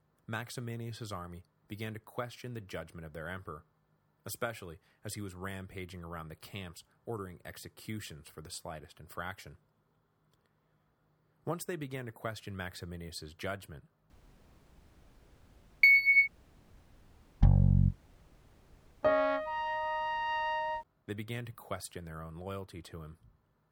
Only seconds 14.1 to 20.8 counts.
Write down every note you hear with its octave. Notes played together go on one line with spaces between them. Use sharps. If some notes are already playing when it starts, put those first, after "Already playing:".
C#7
F#1
C#4 D#5
A#5